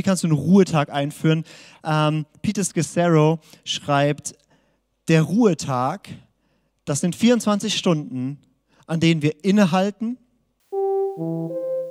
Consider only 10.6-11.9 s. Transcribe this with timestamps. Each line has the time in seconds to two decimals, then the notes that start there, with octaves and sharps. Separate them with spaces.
10.73 G4
11.18 E3
11.50 C5